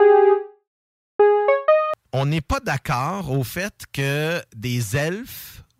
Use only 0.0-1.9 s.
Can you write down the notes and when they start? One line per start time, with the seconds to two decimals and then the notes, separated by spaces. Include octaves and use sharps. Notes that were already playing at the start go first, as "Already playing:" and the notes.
Already playing: G4 G#4
1.19 G#4
1.48 C#5
1.68 D#5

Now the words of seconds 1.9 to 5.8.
on n'est pas d'accord au fait que des elfes